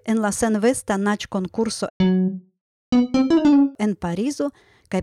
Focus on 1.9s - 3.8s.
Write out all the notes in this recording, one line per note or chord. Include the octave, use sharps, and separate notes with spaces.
F#3
B3
C4
E4
D#4
D4
C#4